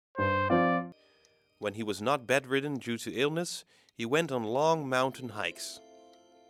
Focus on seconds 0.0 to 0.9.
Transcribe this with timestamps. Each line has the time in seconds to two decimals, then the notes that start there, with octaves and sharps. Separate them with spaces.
0.18 G2 C5
0.50 F3 C4 F4 D5